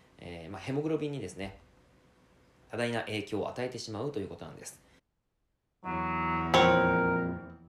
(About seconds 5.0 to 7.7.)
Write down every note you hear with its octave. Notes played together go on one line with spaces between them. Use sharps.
E2 F#3
F2 A#2 C4 A#4 C#5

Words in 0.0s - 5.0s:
えー、まあ、ヘモグロビンにですね多大な影響を与えてしまうということなんです。